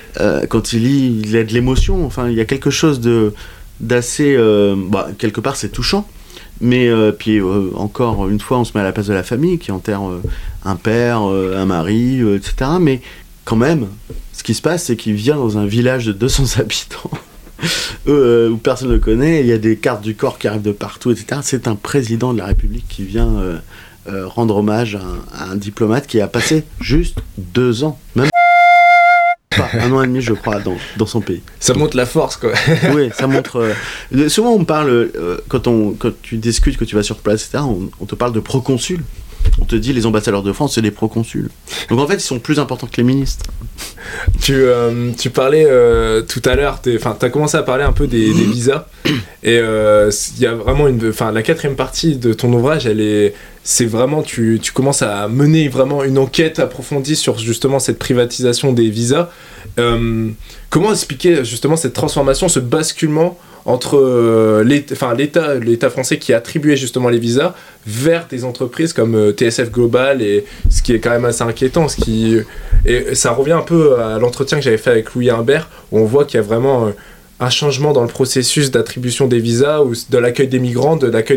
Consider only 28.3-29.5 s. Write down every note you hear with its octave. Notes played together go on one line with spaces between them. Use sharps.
F5